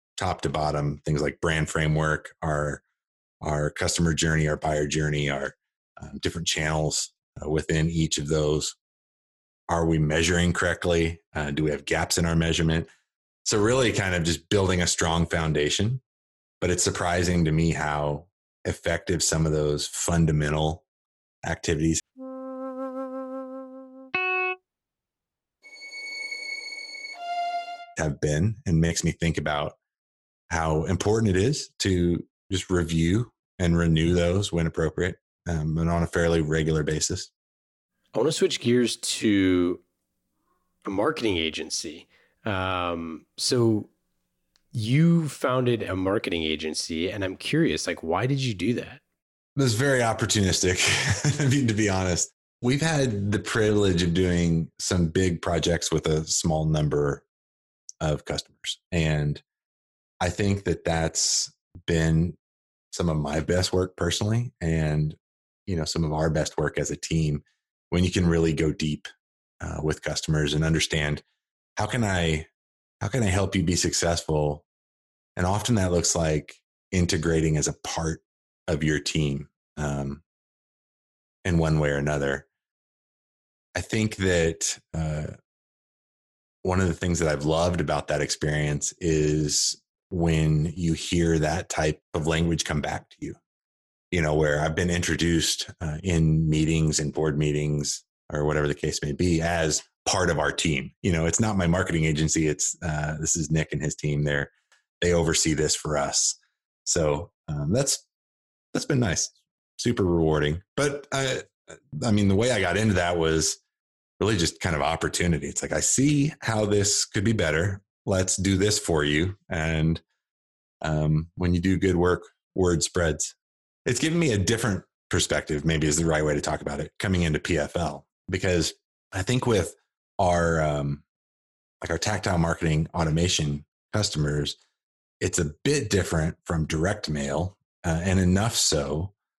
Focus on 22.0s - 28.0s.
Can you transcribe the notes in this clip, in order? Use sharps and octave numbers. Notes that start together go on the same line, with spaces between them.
C4
F#4
C#7
F5